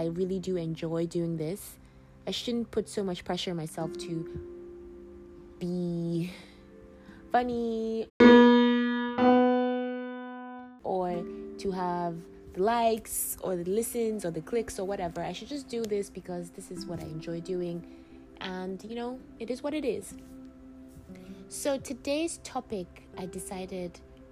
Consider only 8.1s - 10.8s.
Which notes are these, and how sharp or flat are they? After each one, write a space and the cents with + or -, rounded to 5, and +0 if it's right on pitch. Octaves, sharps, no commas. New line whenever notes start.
B3 -40
B3 +15